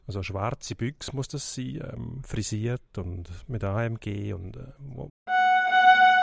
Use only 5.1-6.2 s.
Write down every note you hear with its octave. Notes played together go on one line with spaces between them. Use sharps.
F#5
F#5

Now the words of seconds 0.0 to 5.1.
Also eine schwarze Büchse muss das sein, ähm, frisiert und mit AMG und äh, wo,